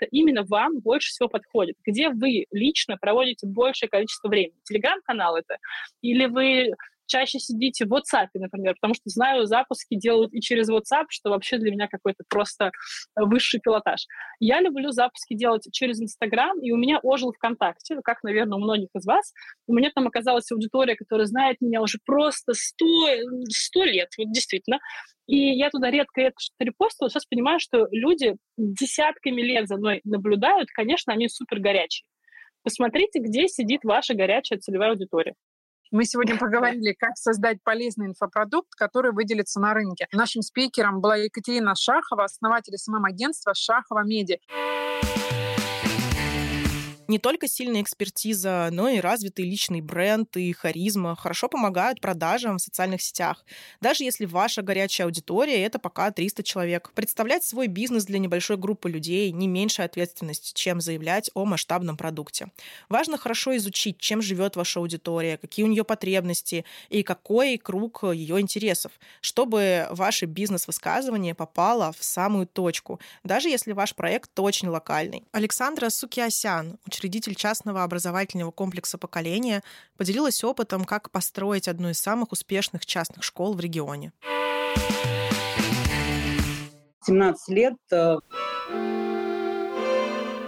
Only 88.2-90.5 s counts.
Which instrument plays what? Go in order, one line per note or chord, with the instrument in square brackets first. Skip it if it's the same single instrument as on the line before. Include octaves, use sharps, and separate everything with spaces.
[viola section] B4 C#5 D5 [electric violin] E6
[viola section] A3 [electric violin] F4 G4
[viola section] A3 B3 D5 [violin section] C5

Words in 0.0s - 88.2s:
именно вам больше всего подходит, где вы лично проводите большее количество времени. Телеграм-канал это? Или вы чаще сидите в WhatsApp, например, потому что знаю, запуски делают и через WhatsApp, что вообще для меня какой-то просто высший пилотаж. Я люблю запуски делать через Instagram, и у меня ожил ВКонтакте, как, наверное, у многих из вас. У меня там оказалась аудитория, которая знает меня уже просто сто, сто лет, вот действительно. И я туда редко это что-то репостила, сейчас понимаю, что люди десятками лет за мной наблюдают, конечно, они супер горячие. Посмотрите, где сидит ваша горячая целевая аудитория. Мы сегодня поговорили, как создать полезный инфопродукт, который выделится на рынке. Нашим спикером была Екатерина Шахова, основатель SMM-агентства «Шахова Медиа». Не только сильная экспертиза, но и развитый личный бренд и харизма хорошо помогают продажам в социальных сетях. Даже если ваша горячая аудитория– это пока 300 человек. Представлять свой бизнес для небольшой группы людей не меньшая ответственность, чем заявлять о масштабном продукте. Важно хорошо изучить, чем живет ваша аудитория, какие у нее потребности и какой круг ее интересов, чтобы ваше бизнес-высказывание попало в самую точку, даже если ваш проект очень локальный. Александра Сукиасян, учредитель частного образовательного комплекса «Поколение», поделилась опытом, как построить одну из самых успешных частных школ в регионе. 17 лет э,